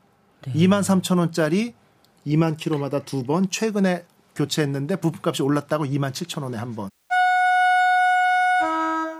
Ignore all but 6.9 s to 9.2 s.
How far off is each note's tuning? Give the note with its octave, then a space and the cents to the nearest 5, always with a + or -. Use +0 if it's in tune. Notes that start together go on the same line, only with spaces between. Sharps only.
F#5 -20
E4 -45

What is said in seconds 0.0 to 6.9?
네. 2만 3천 원짜리 2만 킬로마다 두 번, 최근에 교체했는데 부품값이 올랐다고 2만 7천 원에 한 번.